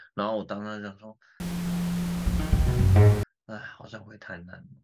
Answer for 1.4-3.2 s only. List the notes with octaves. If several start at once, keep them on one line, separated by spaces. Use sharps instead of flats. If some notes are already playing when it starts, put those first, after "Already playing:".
Already playing: F3
F3
D#3
D#3
B2
F#2
G#2